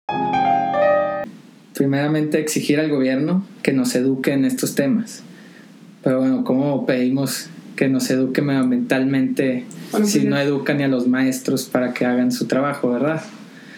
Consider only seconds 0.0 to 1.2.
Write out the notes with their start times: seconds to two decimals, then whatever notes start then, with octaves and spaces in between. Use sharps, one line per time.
0.09 C3 F3 G#3 G#5
0.33 G5
0.45 F5
0.74 D5
0.82 D#5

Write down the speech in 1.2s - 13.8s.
primeramente exigir al gobierno que nos eduque en estos temas. Pero bueno, ¿cómo pedimos que nos eduque medioambientalmente si no educan ni a los maestros para que hagan su trabajo, verdad?